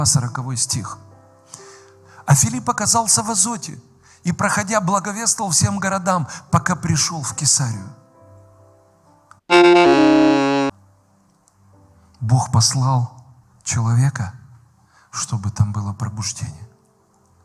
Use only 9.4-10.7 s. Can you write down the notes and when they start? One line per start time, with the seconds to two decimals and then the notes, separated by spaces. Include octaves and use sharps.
9.51 F3 F4
9.63 F3
9.75 F3
9.86 C#3
9.96 D#4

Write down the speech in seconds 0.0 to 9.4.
40 стих. А Филипп оказался в Азоте– и, проходя, благовествовал всем городам, пока пришел в Кесарию.